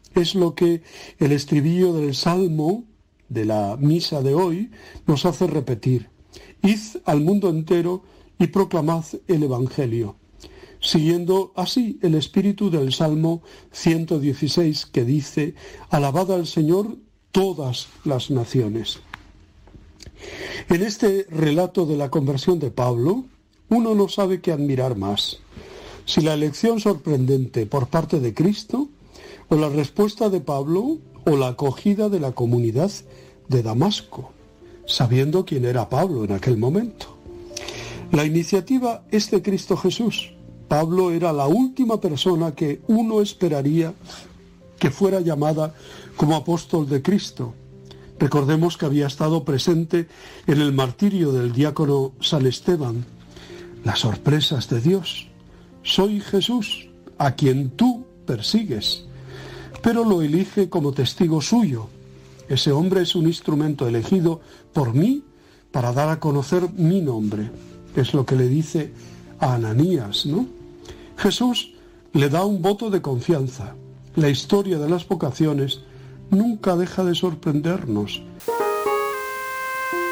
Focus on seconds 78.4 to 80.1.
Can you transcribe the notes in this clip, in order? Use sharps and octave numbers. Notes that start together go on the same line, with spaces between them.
A#4
G#4 D#5
G#4 C#5
C5
F4